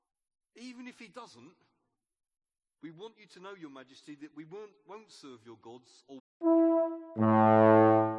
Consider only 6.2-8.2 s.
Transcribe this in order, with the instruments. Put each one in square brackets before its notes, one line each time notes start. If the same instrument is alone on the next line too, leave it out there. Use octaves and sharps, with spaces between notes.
[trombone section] E4
A2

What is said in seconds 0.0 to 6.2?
even if he doesn't, we want you to know, your majesty, that we won't, won't serve your gods or